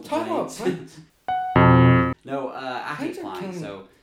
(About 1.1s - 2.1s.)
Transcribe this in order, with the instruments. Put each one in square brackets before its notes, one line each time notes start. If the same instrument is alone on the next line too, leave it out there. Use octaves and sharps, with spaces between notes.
[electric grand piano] F#5
[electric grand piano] F2 [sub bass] B2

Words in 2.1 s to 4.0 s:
no, uh, I hate are flying, so